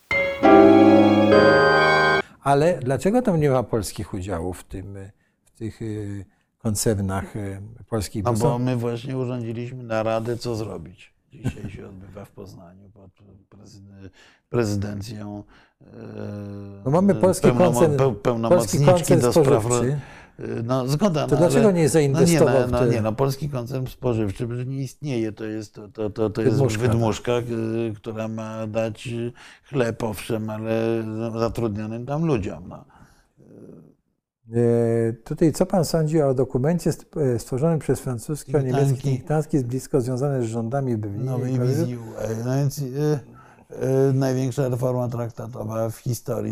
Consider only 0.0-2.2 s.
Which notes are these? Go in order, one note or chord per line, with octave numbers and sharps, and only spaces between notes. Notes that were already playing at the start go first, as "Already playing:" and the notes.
C#5 C7
G#2 C#4 E4 G4 C#5 G#5
D#2 G#3 G#4 G6
G5 C#6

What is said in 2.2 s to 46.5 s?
Ale dlaczego tam nie ma polskich udziałów w, tym, w tych koncernach polskich? No Bo bo my właśnie urządziliśmy naradę, co zrobić. Dzisiaj się odbywa w Poznaniu pod prezyden- prezydencją No mamy polski pełnomo- koncern- peł- pełnomocniczki polski koncern do spraw... spożywczy. No zgoda. To no, dlaczego ale, nie zainwestował no nie, no, no, nie, no polski koncern spożywczy nie istnieje. To jest, to, to, to, to jest Wydmuszka, tak. wydmuszka, y, która ma dać chleb, owszem, ale zatrudnionym tam ludziom. No. E, Tutaj co pan sądzi o dokumencie e, stworzonym przez francusko-niemiecki Think think tank, jest blisko związany z rządami i nowej wizji UE. No więc, y, y, największa reforma traktatowa w historii.